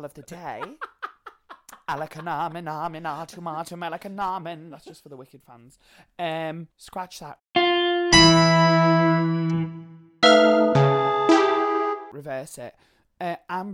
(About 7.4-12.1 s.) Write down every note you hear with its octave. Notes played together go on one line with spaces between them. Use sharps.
F4
E3 E4 B5
A3 D#4 B4 E5 F5 E6 F6
C#3 G#4 A5
E4 G4